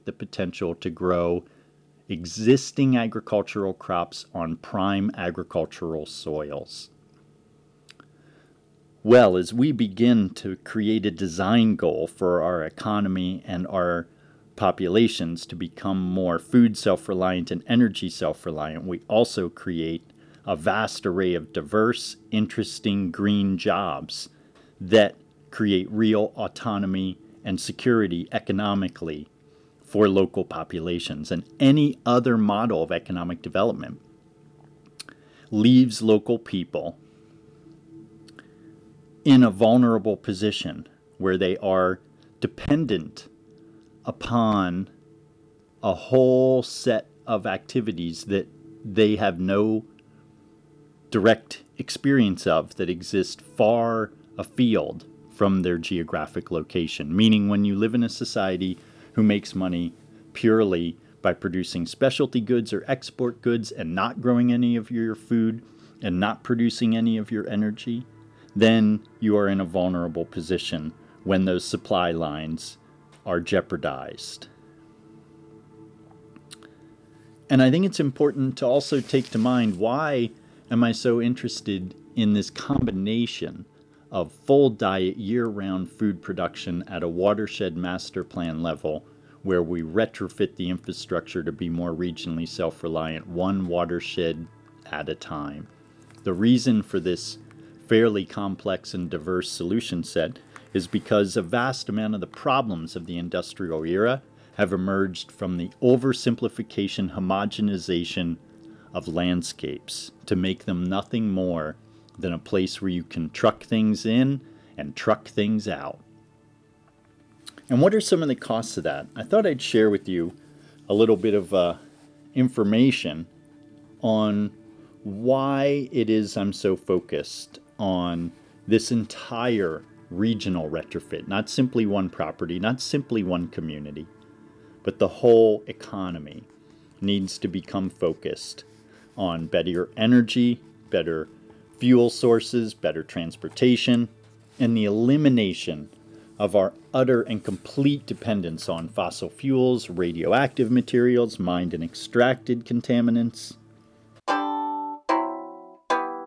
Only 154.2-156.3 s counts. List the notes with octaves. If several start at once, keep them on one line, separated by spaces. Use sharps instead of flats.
D3 G3 D4 A4
F#3 C4 E4
E3 G3 B3